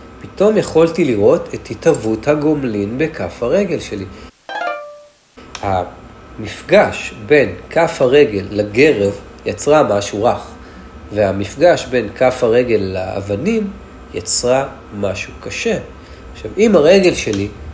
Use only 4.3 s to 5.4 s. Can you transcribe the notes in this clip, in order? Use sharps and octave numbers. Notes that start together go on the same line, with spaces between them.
G5
G#5
F5
D5